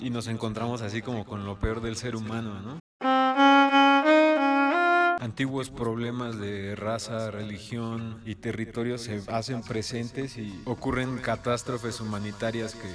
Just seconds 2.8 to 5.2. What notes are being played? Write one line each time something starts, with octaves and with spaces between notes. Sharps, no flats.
C4
C#4
C#4
D#4
C#4
F4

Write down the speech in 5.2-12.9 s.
Antiguos problemas de raza, religión y territorio se hacen presentes y ocurren catástrofes humanitarias que